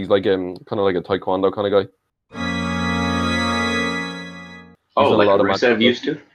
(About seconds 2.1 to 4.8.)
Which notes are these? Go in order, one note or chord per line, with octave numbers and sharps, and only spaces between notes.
F2 A#3 C#4 D#6 G#6 B6